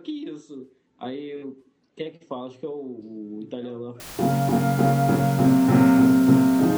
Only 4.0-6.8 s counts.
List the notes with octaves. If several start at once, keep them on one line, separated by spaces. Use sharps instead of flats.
C#3 F#3 A#3
C#3 F#3 A#3
C#3 F#3 A#3
C#3 F#3 A#3
C3 F#3 A#3
C3 F#3 A#3
C3 F#3 A#3
C3 F#3 A#3
F3 G#3 D#4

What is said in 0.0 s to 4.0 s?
Que isso? Aí quem é que fala? Acho que é o, o italiano lá.